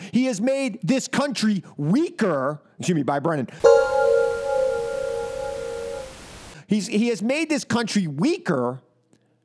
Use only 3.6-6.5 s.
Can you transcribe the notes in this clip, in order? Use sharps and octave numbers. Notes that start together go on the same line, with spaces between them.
A#4 C5 C#5 G#5 F6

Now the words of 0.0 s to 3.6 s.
He has made this country weaker excuse me, by Brennan.